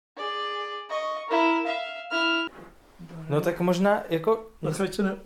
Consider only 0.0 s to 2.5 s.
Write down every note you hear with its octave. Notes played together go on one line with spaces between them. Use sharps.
G#4 D5
D#5 C#6
E4 A#4
E5 F5
E4 F6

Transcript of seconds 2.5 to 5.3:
No tak možná jako... Tak se ne...